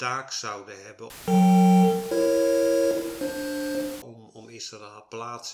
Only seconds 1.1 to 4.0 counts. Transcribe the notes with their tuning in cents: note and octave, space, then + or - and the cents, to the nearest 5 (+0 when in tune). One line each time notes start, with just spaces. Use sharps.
F#3 -15 A#4 -45 G5 +0
E4 +20 A#4 +0 C#5 -15
D4 +0 C5 +15